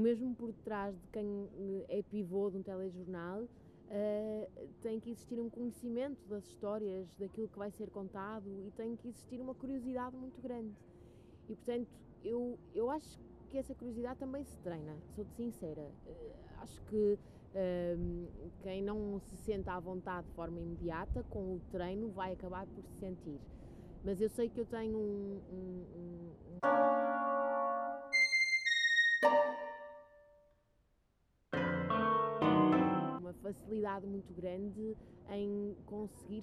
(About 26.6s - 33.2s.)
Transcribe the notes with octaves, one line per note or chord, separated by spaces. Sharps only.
A#3 C#4 D4
C7
A#6
D5 A#5
F2 D3 B4 C5
A3 A#4 C#6
D#3 F#3 B3 D4 C6
C4 E4 A4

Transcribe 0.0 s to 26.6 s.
mesmo por detrás de quem eh, é pivô de um telejornal, uh, tem que existir um conhecimento das histórias, daquilo que vai ser contado e tem que existir uma curiosidade muito grande. E portanto, eu, eu acho que essa curiosidade também se treina, sou-te sincera. Uh, acho que quem não se sente à vontade de forma imediata, com o treino vai acabar por se sentir. Mas eu sei que eu tenho um, um,